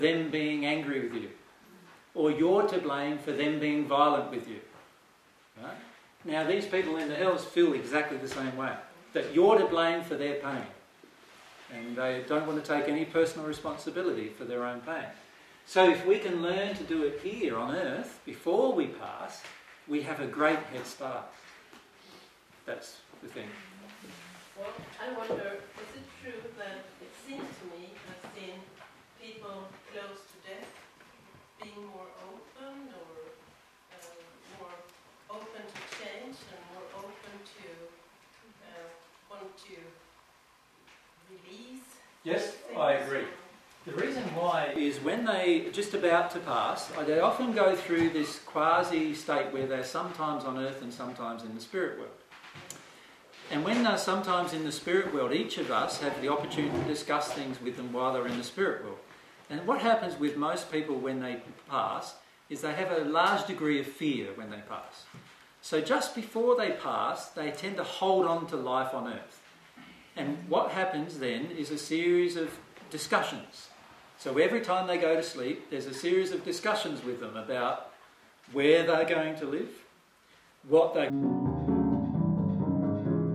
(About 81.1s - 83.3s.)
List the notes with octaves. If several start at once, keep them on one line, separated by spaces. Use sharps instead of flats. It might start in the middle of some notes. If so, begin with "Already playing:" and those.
Already playing: C#3
F#3 B3 D4
D#2
C#3 F#3 A3 D4
G#1
G2 E3
G1
F#2 D#3
G#2
E3 G#3 C#4 F4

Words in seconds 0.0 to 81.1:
them being angry with you, or you're to blame for them being violent with you. Right? Now, these people in the hells feel exactly the same way that you're to blame for their pain, and they don't want to take any personal responsibility for their own pain. So, if we can learn to do it here on earth before we pass, we have a great head start. That's the thing. Well, I wonder, is it true that it seems to me I've seen people close to death being more open or uh, more open to change and more open to uh, want to release? Yes, I agree. The reason why is when they just about to pass, uh, they often go through this quasi state where they're sometimes on earth and sometimes in the spirit world. And when they're sometimes in the spirit world, each of us have the opportunity to discuss things with them while they're in the spirit world. And what happens with most people when they pass is they have a large degree of fear when they pass. So just before they pass, they tend to hold on to life on earth. And what happens then is a series of discussions. So every time they go to sleep, there's a series of discussions with them about where they're going to live, what they're